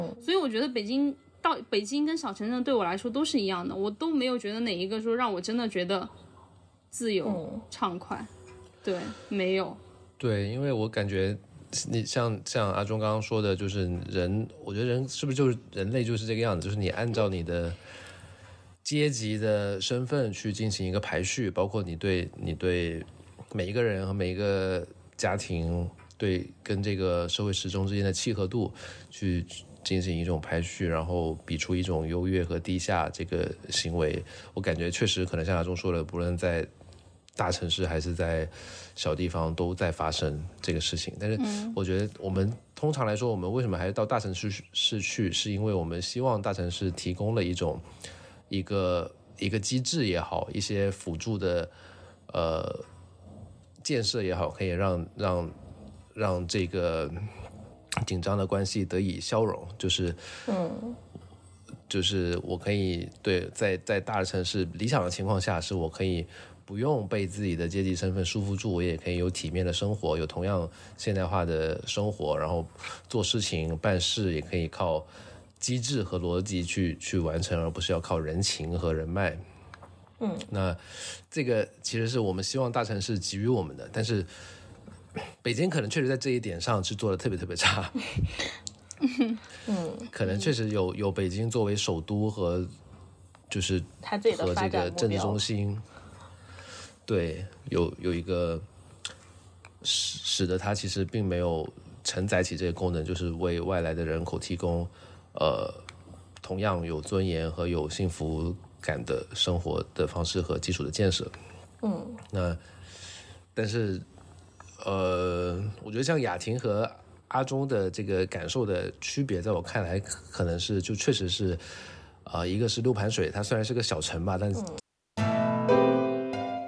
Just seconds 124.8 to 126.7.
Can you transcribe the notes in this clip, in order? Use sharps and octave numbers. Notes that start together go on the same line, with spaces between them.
B2 E3 A3
C4 G4 B4
F5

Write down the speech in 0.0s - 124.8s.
所以我觉得北京到北京跟小城镇对我来说都是一样的，我都没有觉得哪一个说让我真的觉得自由畅快。对，没有。对，因为我感觉你像像阿忠刚刚说的，就是人，我觉得人是不是就是人类就是这个样子，就是你按照你的阶级的身份去进行一个排序，包括你对你对每一个人和每一个家庭。对，跟这个社会时钟之间的契合度去进行一种排序，然后比出一种优越和低下这个行为，我感觉确实可能像阿忠说的，不论在大城市还是在小地方都在发生这个事情。但是我觉得我们通常来说，我们为什么还是到大城市市去，是因为我们希望大城市提供了一种一个一个机制也好，一些辅助的呃建设也好，可以让让。让这个紧张的关系得以消融，就是，嗯，就是我可以对在在大的城市理想的情况下，是我可以不用被自己的阶级身份束缚住，我也可以有体面的生活，有同样现代化的生活，然后做事情办事也可以靠机制和逻辑去去完成，而不是要靠人情和人脉。嗯，那这个其实是我们希望大城市给予我们的，但是。北京可能确实在这一点上是做的特别特别差，嗯，可能确实有有北京作为首都和就是和这个政治中心，对，有有一个使使得它其实并没有承载起这个功能，就是为外来的人口提供呃同样有尊严和有幸福感的生活的方式和基础的建设，嗯，那但是。呃，我觉得像雅婷和阿忠的这个感受的区别，在我看来，可能是就确实是，呃，一个是六盘水，它虽然是个小城吧，但